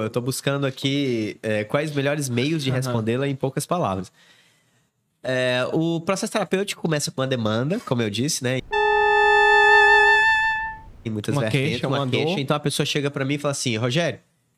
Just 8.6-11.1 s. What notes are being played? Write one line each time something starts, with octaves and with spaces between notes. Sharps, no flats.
G#4 A5